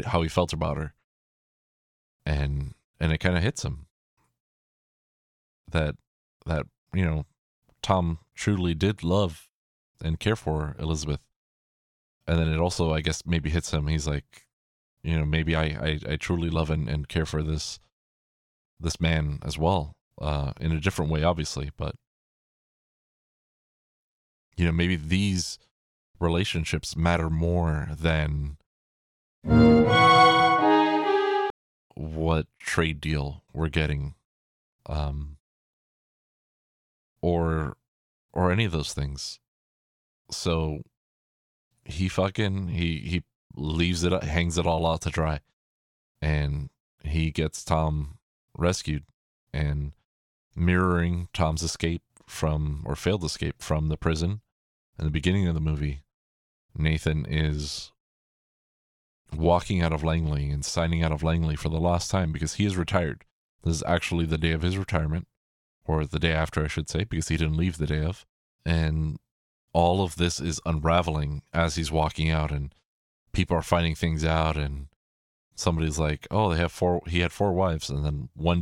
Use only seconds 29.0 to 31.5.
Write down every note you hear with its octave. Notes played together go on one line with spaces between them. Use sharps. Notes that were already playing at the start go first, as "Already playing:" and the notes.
A1 D#2 D#3 F5
E3 B4 F#5 C#6
D#4 G#4
G4 G#4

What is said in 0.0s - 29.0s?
how he felt about her," and and it kind of hits him that that you know Tom truly did love and care for Elizabeth, and then it also I guess maybe hits him. He's like, you know, maybe I I, I truly love and, and care for this this man as well, uh, in a different way, obviously, but you know maybe these relationships matter more than